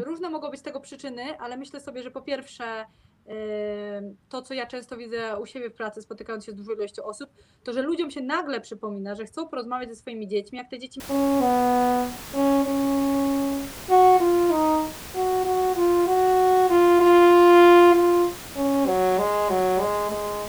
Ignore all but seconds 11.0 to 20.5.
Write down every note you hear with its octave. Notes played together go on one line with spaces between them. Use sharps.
C#4
B3
C#4
C#4
F#4
F4
D#4
F#4
F#4
F4
F#4
F4
F4
F4
C#4
F#3
G#3
F#3
G#3
G#3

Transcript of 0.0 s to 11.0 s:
e, różne mogą być tego przyczyny, ale myślę sobie, że po pierwsze e, to, co ja często widzę u siebie w pracy, spotykając się z dużą ilością osób, to, że ludziom się nagle przypomina, że chcą porozmawiać ze swoimi dziećmi, jak te dzieci